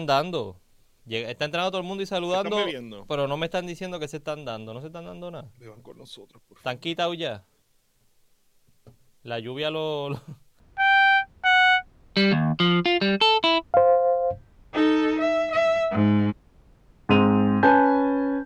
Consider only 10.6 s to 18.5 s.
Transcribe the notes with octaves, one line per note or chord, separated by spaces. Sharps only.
G5
F#5
G3
D#2
F3
F4
G3
A4
E4
C5 F5
D#4 A4
E5
E5
G#2
G#2 G#3 C4 D#7 F7
C#4 B4 G#5 A5 G6